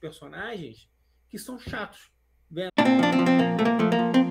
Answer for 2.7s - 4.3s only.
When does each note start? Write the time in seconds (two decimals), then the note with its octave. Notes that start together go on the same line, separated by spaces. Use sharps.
2.78 A#2 D4
2.85 C4
2.99 F3 D4
3.12 C4
3.19 F3
3.26 C4
3.39 A#2 A#3
3.59 A#2 A3
3.65 A#3
3.79 F3 A3
3.92 A#3
3.99 F3
4.14 C4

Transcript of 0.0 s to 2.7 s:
personagens que são chatos. Vem